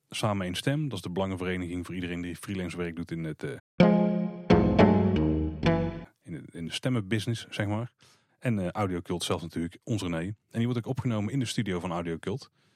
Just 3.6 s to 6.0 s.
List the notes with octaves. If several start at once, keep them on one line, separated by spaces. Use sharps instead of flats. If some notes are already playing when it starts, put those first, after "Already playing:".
F3 G#3
B1 E2 G#2 F3
G2 F#3 G#3 A3
D#2
F#1 E3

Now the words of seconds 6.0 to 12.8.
in, het, in de stemmenbusiness, zeg maar. En uh, Audiocult zelf natuurlijk, ons René. En die wordt ook opgenomen in de studio van Audiocult.